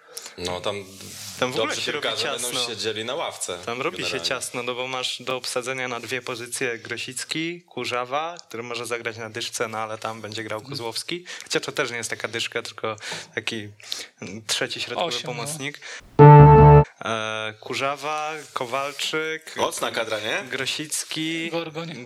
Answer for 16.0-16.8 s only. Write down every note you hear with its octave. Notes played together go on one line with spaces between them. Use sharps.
D3 A4
D2
D2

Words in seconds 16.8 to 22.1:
E, Kurzawa, Kowalczyk, Mocna kadra, nie? Grosicki, Gorgoń.